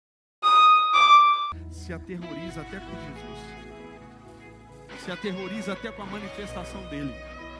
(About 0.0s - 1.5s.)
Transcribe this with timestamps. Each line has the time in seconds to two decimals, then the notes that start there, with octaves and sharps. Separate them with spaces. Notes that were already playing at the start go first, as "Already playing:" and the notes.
0.43 D#6
0.94 D6